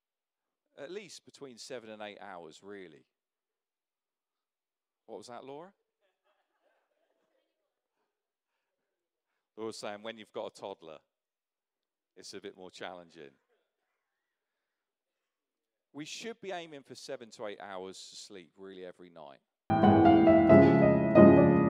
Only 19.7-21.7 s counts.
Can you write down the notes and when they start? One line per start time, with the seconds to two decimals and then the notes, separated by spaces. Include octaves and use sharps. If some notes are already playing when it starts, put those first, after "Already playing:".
Already playing: A2 E3 G#3 G5
19.83 A2 E3 G#3 F#5
20.05 F5
20.27 E5
20.49 C#3 F3 G#3 E5
20.82 D#5
21.15 C#3 F3 G#3 D#5
21.37 D5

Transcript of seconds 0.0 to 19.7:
at least between seven and eight hours, really. What was that, Laura? Laura was saying when you've got a toddler, it's a bit more challenging. We should be aiming for seven to eight hours sleep really every night.